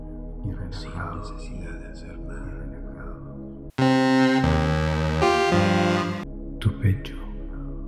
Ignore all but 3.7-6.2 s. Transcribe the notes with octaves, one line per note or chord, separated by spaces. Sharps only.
C3 C4
D#2
F4 G4
G2 F3